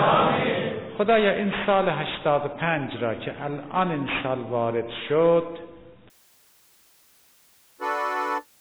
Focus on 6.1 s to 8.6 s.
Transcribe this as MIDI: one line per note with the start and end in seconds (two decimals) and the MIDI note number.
7.81 8.38 62
7.81 8.38 66
7.81 8.38 69
7.81 8.38 71
7.81 8.38 74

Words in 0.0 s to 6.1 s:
خدایا این سال 85 را که الان این سال وارد شد